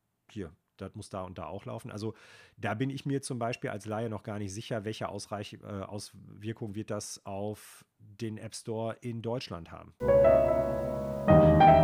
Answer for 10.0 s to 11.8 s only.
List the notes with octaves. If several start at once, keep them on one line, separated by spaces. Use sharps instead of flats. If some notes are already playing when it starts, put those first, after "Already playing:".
Already playing: C#2 B2 A#3 B4
C#5
E5
D#5
E5
E1 D#2 D#3 G3 D#5
G5
E5